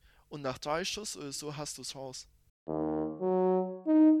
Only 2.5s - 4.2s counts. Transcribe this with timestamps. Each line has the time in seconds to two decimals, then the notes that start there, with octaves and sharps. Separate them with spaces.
2.68 D#2
3.21 F#3
3.87 D#4